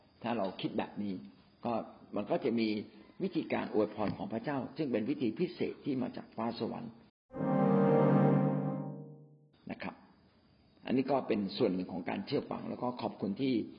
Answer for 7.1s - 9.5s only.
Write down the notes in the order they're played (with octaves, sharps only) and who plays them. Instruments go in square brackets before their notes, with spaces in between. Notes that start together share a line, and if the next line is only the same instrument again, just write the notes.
[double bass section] D3 D#3 G3 A#3 C4 C#4